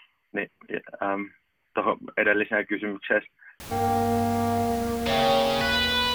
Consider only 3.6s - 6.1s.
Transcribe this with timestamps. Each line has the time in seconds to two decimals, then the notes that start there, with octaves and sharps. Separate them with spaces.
3.71 G2 A#3 G5
4.68 C#2
5.07 G#1 C#3 C#5 E5 G5
5.61 D#2 B4 F#6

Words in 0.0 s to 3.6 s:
Niin, ähm, tuohon edelliseen kysymykseen